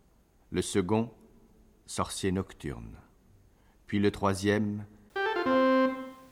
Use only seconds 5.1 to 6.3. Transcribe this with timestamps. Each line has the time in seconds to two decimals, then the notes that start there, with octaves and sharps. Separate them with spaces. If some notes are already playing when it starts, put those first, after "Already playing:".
5.16 G4
5.26 A4
5.36 F4
5.46 C4